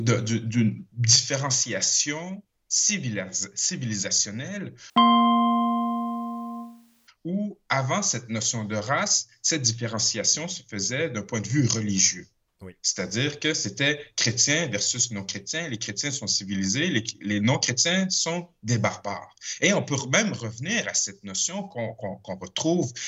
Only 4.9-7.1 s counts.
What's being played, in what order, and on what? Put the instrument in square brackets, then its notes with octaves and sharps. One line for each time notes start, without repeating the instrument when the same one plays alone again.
[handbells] A#3 C6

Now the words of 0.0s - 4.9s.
différenciation civilisationnelle